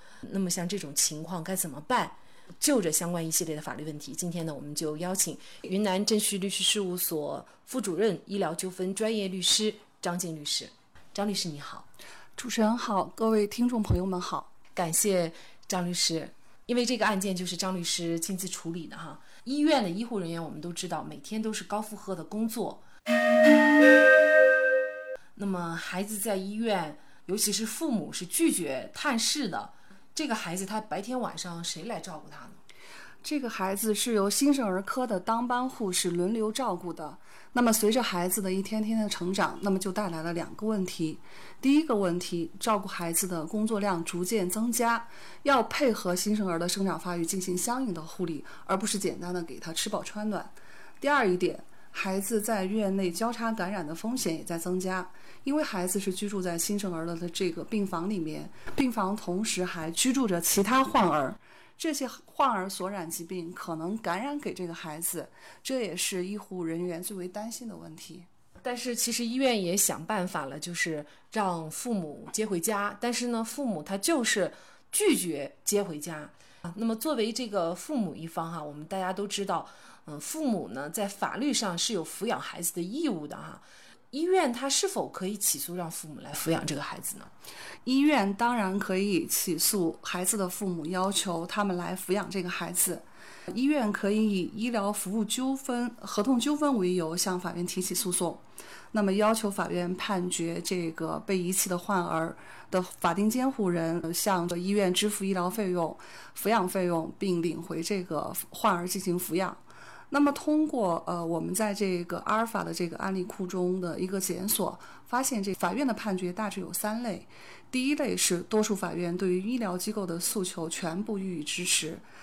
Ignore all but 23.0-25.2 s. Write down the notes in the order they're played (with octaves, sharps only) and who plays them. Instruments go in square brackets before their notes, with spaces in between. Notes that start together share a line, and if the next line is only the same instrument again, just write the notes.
[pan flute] A#3 [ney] D#5
[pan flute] D4
C5